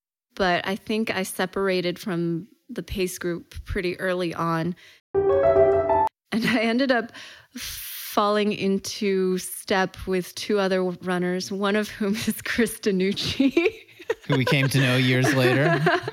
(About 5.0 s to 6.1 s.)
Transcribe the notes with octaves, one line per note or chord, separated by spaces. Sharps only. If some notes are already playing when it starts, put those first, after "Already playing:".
G4
C#5
E5
G4
E5
A5